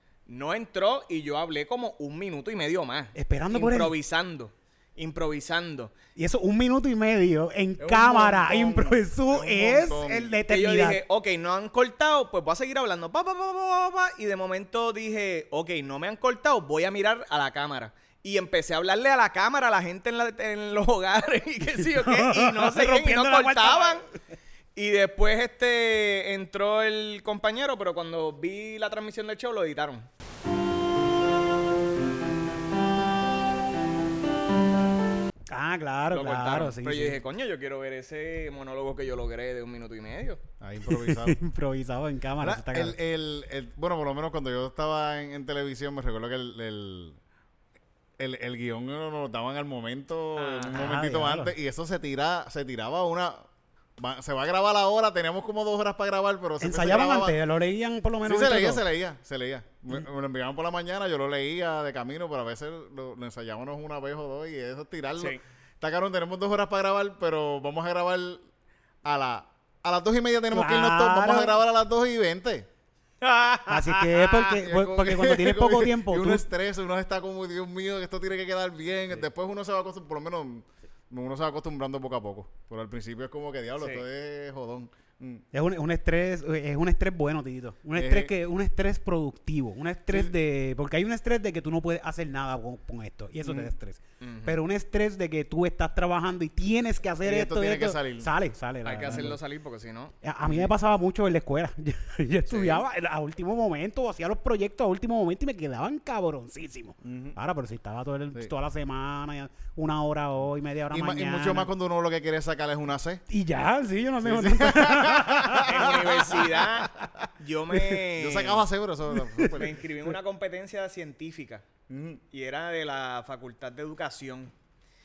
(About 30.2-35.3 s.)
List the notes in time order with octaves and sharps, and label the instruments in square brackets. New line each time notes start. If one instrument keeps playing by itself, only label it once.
[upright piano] G2 [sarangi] F4
[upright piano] G2
D3
F3
F3
F3
C3
E3
E3
[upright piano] G3 [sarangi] G4
[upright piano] G3
C4
C4
E3
E3
[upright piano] D4 [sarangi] G4
[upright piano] G3
G3
[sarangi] F4 [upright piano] A4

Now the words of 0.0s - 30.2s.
No entró y yo hablé como un minuto y medio más. Esperando por él. Improvisando. Improvisando. Y eso, un minuto y medio en un cámara. montón, Improvisó. es montón. el de Y yo dije, ok, no han cortado, pues voy a seguir hablando. Pa, pa, pa, y de momento dije, ok, no me han cortado, voy a mirar a la cámara. Y empecé a hablarle a la cámara, a la gente en, la- en los hogares y qué sé yo qué. Y no seguían y no cortaban. Y después este entró el compañero, pero cuando vi la transmisión del show lo editaron.